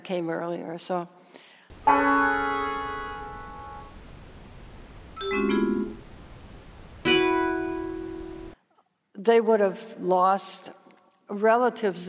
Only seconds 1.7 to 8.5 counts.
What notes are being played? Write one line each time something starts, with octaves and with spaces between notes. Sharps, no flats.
C#4 G#4 A4 B4 A5
G4 E6
G#3 C4 C#4 F4 F#4
A3 B3 E4 F4 G#4
E4 F#4 B4